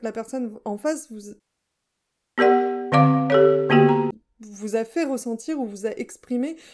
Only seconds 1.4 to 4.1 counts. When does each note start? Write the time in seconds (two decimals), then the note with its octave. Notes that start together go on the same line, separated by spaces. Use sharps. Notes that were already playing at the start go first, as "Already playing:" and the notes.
2.38 B3 G4 A#4 D5 F#5
2.92 D3 C4 D5 F5 D6
3.30 G4 A4 C#5
3.69 D3 A#3 B3 F#4 G4 G5
3.89 A#5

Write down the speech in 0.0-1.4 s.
que la personne en face